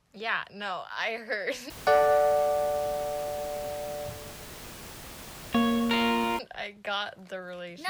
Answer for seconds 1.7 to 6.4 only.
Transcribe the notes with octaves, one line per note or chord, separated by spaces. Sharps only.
A4 D5 F#5
A#3 C#5
F4 A#4